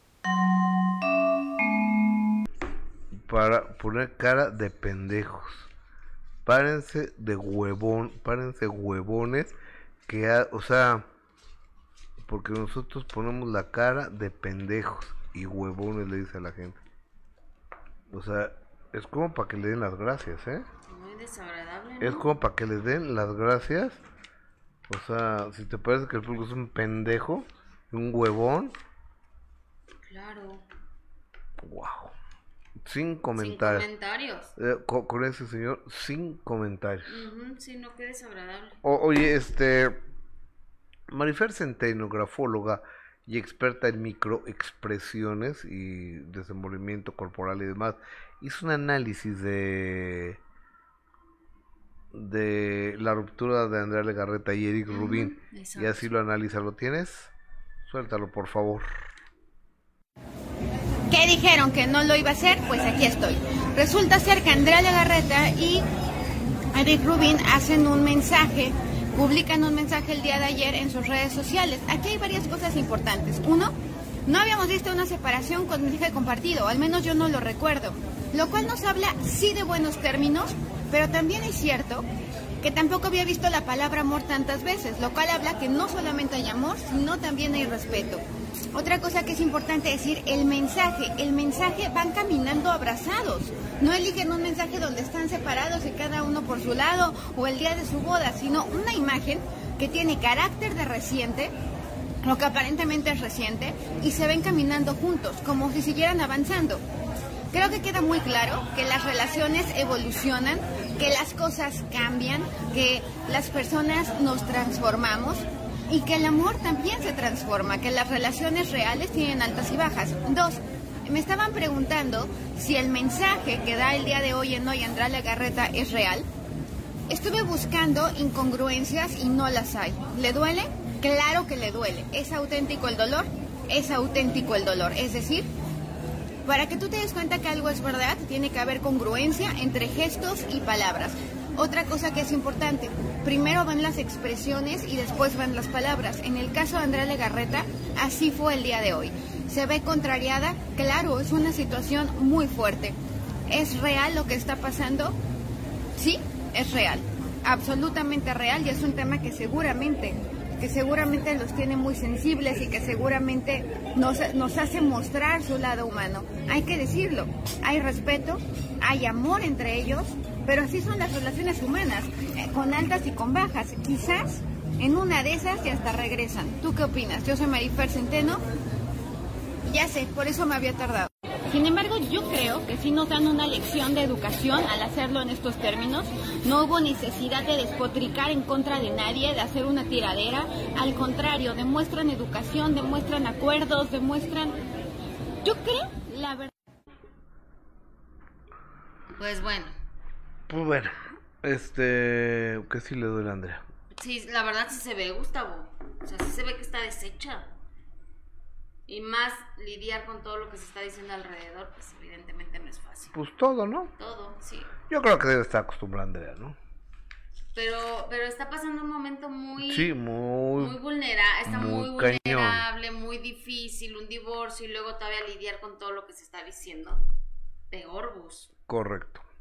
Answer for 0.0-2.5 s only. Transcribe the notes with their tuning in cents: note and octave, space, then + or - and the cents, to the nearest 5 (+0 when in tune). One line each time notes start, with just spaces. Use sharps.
F#3 +0 F#5 +20 C6 +0
C#4 +0 E5 +0 D6 +0
G#3 +45 B3 +0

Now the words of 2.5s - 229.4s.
para poner cara de pendejos. Párense de huevón, párense huevones que, o sea, porque nosotros ponemos la cara de pendejos y huevones le dice a la gente. O sea, es como para que le den las gracias, ¿eh? Muy desagradable, ¿no? Es como para que les den las gracias. O sea, si te parece que el público es un pendejo, un huevón, Claro. wow. Sin comentarios. comentarios. Eh, con, ese señor, sin comentarios. Ujú, sí, no, qué desagradable. O- oye, este. Marifer Centeno, grafóloga y experta en microexpresiones y desenvolvimiento corporal y demás, hizo un análisis de de la ruptura de Andrea Legarreta y Eric Rubín y así lo analiza. ¿Lo tienes? Suéltalo, por favor. ¿Qué dijeron que no lo iba a hacer? Pues aquí estoy. Resulta ser que Andrea Legarreta y Eric Rubin hacen un mensaje, publican un mensaje el día de ayer en sus redes sociales. Aquí hay varias cosas importantes. Uno, no habíamos visto una separación con mi hija compartido, al menos yo no lo recuerdo. Lo cual nos habla sí de buenos términos, pero también es cierto que tampoco había visto la palabra amor tantas veces, lo cual habla que no solamente hay amor, sino también hay respeto. Otra cosa que es importante decir, el mensaje, el mensaje van caminando abrazados. No eligen un mensaje donde están separados y cada uno por su lado o el día de su boda, sino una imagen que tiene carácter de reciente, lo que aparentemente es reciente, y se ven caminando juntos, como si siguieran avanzando. Creo que queda muy claro que las relaciones evolucionan, que las cosas cambian, que las personas nos transformamos y que el amor también se transforma, que las relaciones reales tienen altas y bajas. Dos, me estaban preguntando si el mensaje que da el día de hoy en Hoy Andrea Legarreta es real. Estuve buscando incongruencias y no las hay. ¿Le duele? claro que le duele. ¿Es auténtico el dolor? Es auténtico el dolor. Es decir, para que tú te des cuenta que algo es verdad, tiene que haber congruencia entre gestos y palabras. Otra cosa que es importante, primero van las expresiones y después van las palabras. En el caso de Andrea Legarreta, así fue el día de hoy. Se ve contrariada, claro, es una situación muy fuerte. ¿Es real lo que está pasando? Sí, es real, absolutamente real y es un tema que seguramente que seguramente los tiene muy sensibles y que seguramente nos, hace mostrar su lado humano. Hay que decirlo, hay respeto, hay amor entre ellos, pero así son las relaciones humanas, eh, con altas y con bajas. Quizás en una de esas y hasta regresan. ¿Tú qué opinas? Yo soy Marifer Centeno. Ya sé, por eso me había tardado. Sin embargo, yo creo que sí nos dan una lección de educación al hacerlo en estos términos. No hubo necesidad de despotricar en contra de nadie, de hacer una tiradera. Al contrario, demuestran educación, demuestran acuerdos, demuestran... Yo creo, la verdad... Pues bueno. Pues bueno, este, que sí le duele a Andrea. Sí, la verdad sí se ve, Gustavo. O sea, sí se ve que está deshecha. Y más lidiar con todo lo que se está diciendo alrededor, pues evidentemente no es fácil. Pues todo, ¿no? Todo, sí. Yo creo que debe estar acostumbrada Andrea, ¿no? Pero, pero está pasando un momento muy, Sí, muy, muy vulnerable, está muy, muy cañón. vulnerable, muy difícil, un divorcio y luego todavía lidiar con todo lo que se está diciendo. Peor, Gus, correcto.